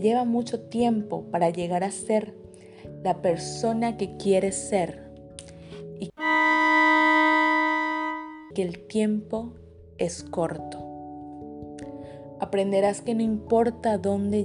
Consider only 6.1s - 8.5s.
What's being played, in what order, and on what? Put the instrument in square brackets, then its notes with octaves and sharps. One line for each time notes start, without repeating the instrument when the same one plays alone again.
[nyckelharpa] D#4 B5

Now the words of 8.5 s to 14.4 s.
que el tiempo es corto. Aprenderás que no importa dónde